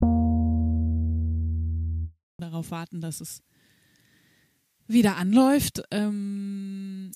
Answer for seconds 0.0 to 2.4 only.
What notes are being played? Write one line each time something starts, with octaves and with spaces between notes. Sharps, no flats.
E2 A#3